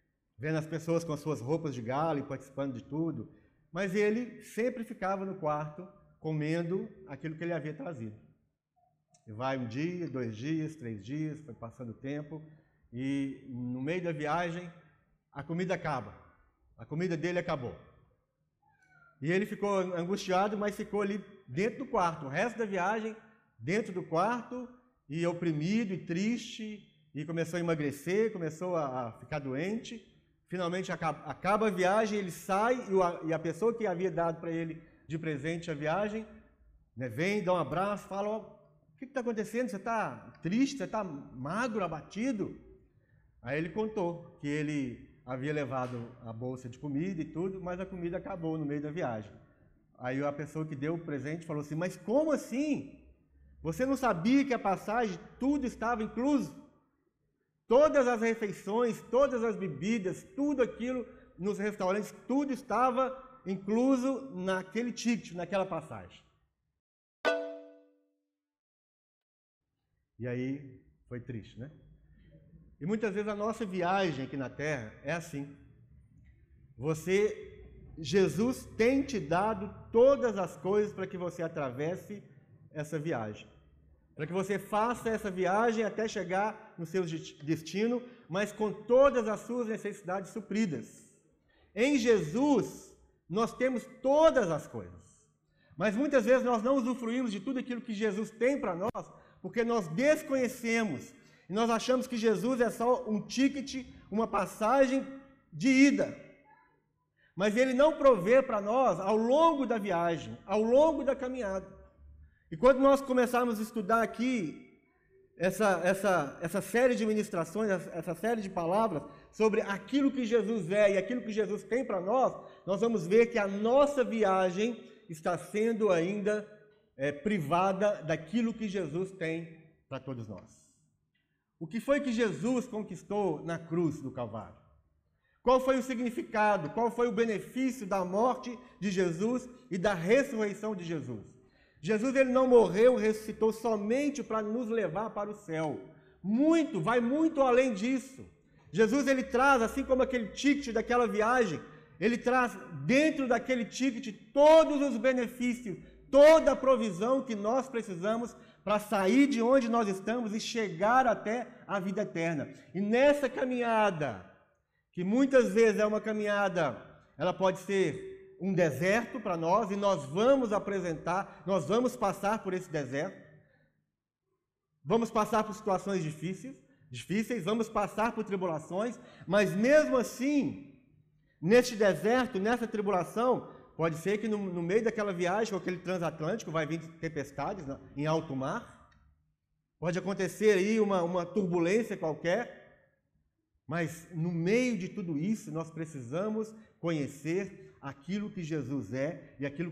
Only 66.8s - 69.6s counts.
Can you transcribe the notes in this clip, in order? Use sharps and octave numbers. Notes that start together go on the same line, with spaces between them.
D4 B4 E5